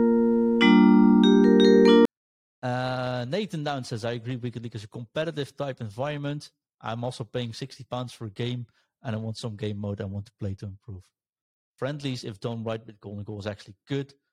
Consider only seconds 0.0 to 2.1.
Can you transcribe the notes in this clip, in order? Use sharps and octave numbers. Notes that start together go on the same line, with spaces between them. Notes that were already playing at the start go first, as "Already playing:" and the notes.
Already playing: A#3 F4 A#4
G3 A#3 D4 F4
G4
A#4
G4
A#4
A#3 D4 F4 A#4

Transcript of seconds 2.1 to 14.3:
Uh, Nathan Down says, I agree League is a competitive type environment. I'm also paying 60 pounds for a game and I want some game mode I want to play to improve. Friendlies, if done right with Golden Goal, is actually good,